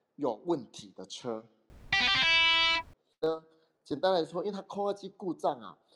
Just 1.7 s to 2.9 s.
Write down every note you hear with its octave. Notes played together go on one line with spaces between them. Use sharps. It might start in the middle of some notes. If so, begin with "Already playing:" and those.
G4
B3
G4
C4
E4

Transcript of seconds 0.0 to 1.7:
有问题的车。